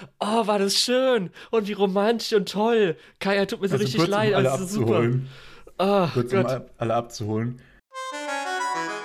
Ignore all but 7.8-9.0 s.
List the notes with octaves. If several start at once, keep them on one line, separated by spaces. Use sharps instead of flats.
C5
D4
C#4
F#4
B5
E3
G#3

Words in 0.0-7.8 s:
oh, war das schön. Und wie romantisch und toll. Kaya tut mir so Also richtig kurz, um leid, alle aber es ist super. abzuholen. Oh, kurz um Gott. ab- alle abzuholen.